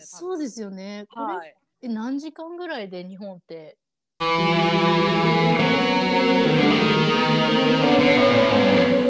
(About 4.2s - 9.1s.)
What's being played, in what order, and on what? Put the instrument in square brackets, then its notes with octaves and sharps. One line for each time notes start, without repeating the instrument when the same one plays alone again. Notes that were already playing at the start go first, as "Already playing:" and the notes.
Already playing: [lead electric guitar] E3
[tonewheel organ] F3 G3
F3 G3
G3
F#3 G#3
G#3 A#3
A3 B3
[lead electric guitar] F#3 [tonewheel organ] A#3 C4
[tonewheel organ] B3 C#4
A#3 C4
[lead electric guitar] D#3 [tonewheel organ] A3 B3
[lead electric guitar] D3 [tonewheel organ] G3 A3
[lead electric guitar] D#3
[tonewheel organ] F#3 G#3
G#3 A#3
A3 B3
A#3 C4
B3
C4
[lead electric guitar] D3 [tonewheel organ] B3 C#4
[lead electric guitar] D3
A2
A#2
A2
[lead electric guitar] G#2 [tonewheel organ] B3 C#4
[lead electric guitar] G2
F2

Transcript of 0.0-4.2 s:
そうですよね。これ、はい。え何時間ぐらいで日本って